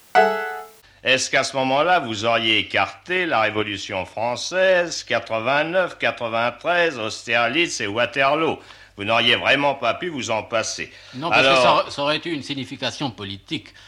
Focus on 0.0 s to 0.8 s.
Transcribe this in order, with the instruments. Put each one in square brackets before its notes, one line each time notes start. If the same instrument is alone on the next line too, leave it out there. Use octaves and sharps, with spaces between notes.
[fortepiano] G#4 A4 E5 F#5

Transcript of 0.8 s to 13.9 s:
est-ce qu'à ce, moment-là, vous auriez écarté la Révolution française, 89, 93, Austerlitz et Waterloo? Vous n'auriez vraiment pas pu vous en passer. Non, parce que ça, aurait été une signification politique